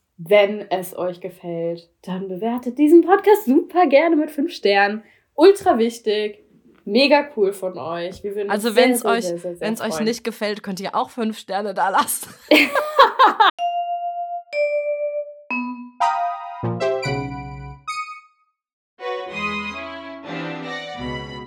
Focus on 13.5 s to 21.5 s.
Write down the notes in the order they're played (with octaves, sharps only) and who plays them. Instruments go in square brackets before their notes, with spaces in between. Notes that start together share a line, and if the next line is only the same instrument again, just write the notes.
[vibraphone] F5
D5
B3
[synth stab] F5 G5 A#5 B5 D#6
A#2 F3
G4 C5 E5
B1 C#3 F#5 B5 D7
D#6 C#7 D#7
[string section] F#4 B4 C#5
E2 G#3 B5 C6 D#6
C#4 E4
E3 B3 C4 D4 F4 G4
D5 F#5 A#6
C#2 B2 B5